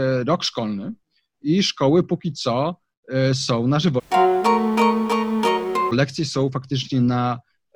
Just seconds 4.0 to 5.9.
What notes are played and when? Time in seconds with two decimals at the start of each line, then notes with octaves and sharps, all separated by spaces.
4.12 F#3 F#4 A#4 F5 C6
4.44 A3 A#4 D#5 A#5 C#6
4.77 A#4 D#5 A#5 C#6
5.10 A3 A#4 D#5 A#5 C#6
5.43 F#3 A#4 D#5 A#5 C#6
5.75 C5